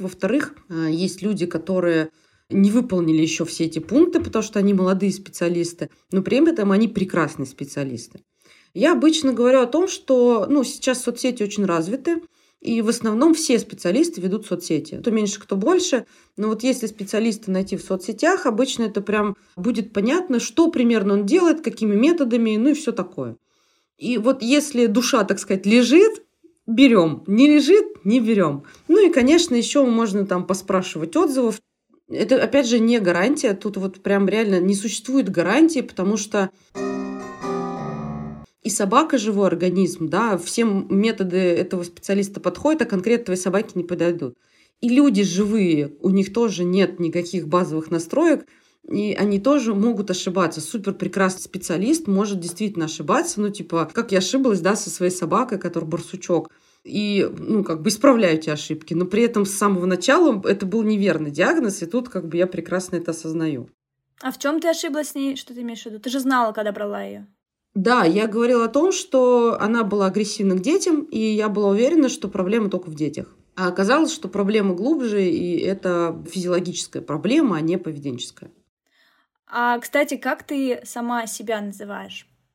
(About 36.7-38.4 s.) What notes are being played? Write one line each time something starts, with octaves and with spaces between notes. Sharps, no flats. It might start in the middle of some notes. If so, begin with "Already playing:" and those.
G3 C4 F4 D#5
F#4 C5
F3 B3 C#4 G4 D5
A1 D2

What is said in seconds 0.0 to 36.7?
Во-вторых, а, есть люди, которые не выполнили еще все эти пункты, потому что они молодые специалисты, но при этом они прекрасные специалисты. Я обычно говорю о том, что ну, сейчас соцсети очень развиты, и в основном все специалисты ведут соцсети. Кто меньше, кто больше. Но вот если специалиста найти в соцсетях, обычно это прям будет понятно, что примерно он делает, какими методами, ну и все такое. И вот если душа, так сказать, лежит, берем. Не лежит, не берем. Ну и, конечно, еще можно там поспрашивать отзывов. Это, опять же, не гарантия. Тут вот прям реально не существует гарантии, потому что